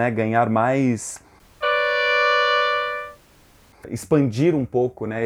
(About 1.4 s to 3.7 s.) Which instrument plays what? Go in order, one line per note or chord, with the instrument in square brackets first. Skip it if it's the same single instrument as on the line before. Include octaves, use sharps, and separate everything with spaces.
[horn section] B4 C#5 D5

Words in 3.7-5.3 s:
expandir um pouco, né?